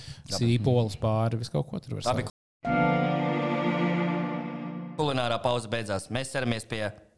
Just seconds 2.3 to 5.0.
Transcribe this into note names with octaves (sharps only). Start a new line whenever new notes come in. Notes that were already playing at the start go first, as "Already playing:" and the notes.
D3 F3 A#3 B3 D4 F5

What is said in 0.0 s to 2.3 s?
Sīpols pāri, visu kaut ko tur var Labi, salikt.